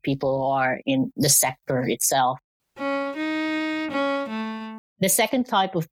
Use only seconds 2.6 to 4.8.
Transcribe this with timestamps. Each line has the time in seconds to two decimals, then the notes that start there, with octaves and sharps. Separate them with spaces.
2.78 C#4
3.17 D#4
3.91 C#4
4.29 A3